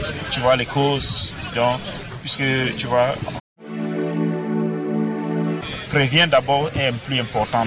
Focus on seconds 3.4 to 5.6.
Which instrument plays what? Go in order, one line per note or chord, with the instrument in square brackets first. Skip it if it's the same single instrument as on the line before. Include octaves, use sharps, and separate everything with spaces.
[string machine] E3 A3 D4 F#4